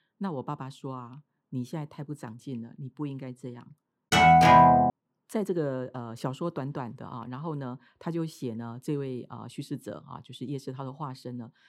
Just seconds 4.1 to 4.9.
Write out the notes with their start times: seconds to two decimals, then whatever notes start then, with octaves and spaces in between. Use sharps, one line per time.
4.12 E2 E5 F#5
4.41 C3 E3 G#3 B3